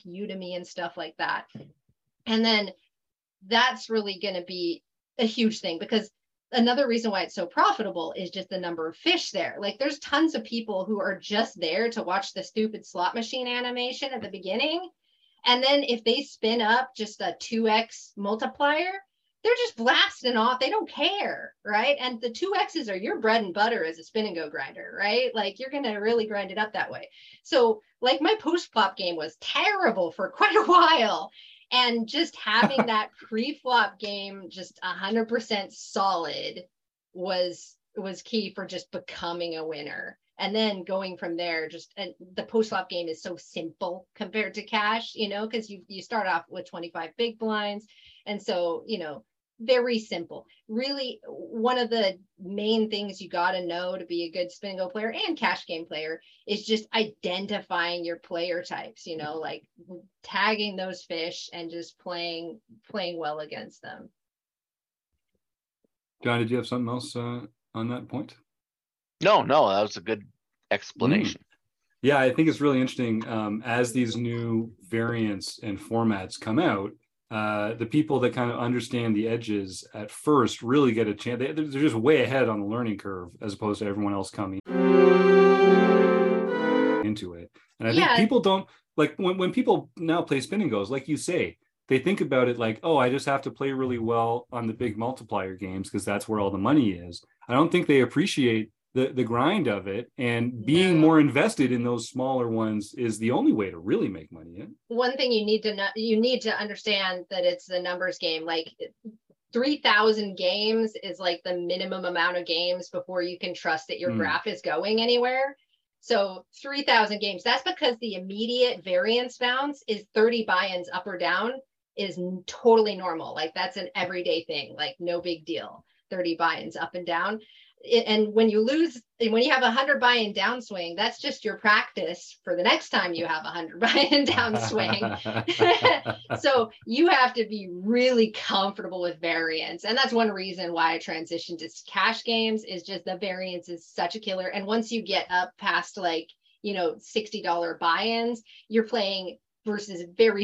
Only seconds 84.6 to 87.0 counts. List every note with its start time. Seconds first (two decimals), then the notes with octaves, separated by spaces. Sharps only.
84.71 F#3 C4 G4
85.59 F#3 A3 C4
86.47 D#3 A3 C4 B4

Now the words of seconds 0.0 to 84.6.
udemy and stuff like that. And then that's really going to be a huge thing because another reason why it's so profitable is just the number of fish there. Like there's tons of people who are just there to watch the stupid slot machine animation at the beginning. And then if they spin up just a 2x multiplier, they're just blasting off. They don't care, right? And the two X's are your bread and butter as a spin and go grinder, right? Like you're gonna really grind it up that way. So, like my post flop game was terrible for quite a while, and just having that pre flop game just hundred percent solid was was key for just becoming a winner. and then going from there just and the post flop game is so simple compared to cash you know because you you start off with 25 big blinds and so you know very simple really one of the main things you got to know to be a good spin go player and cash game player is just identifying your player types you know like tagging those fish and just playing playing well against them John, did you have something else uh, on that point? No, no, that was a good explanation. Yeah, I think it's really interesting um, as these new variants and formats come out. Uh, the people that kind of understand the edges at first really get a chance. They, they're just way ahead on the learning curve as opposed to everyone else coming